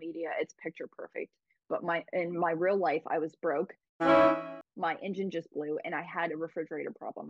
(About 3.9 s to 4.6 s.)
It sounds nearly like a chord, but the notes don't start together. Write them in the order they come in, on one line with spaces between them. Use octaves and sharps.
E3 C#4 E4 D#4